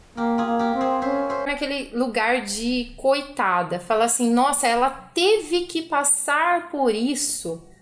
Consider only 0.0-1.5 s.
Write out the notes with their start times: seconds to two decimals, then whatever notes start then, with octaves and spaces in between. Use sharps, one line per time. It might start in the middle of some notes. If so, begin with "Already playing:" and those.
0.17 A#3 G4 A#4
0.38 F4 G#4
0.46 A#3
0.59 G4 A#4
0.75 C4
0.81 G#4 C5
1.02 C#4 C5 E5
1.30 C5 E5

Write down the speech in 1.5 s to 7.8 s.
naquele lugar de coitada. Falar assim, nossa, ela teve que passar por isso,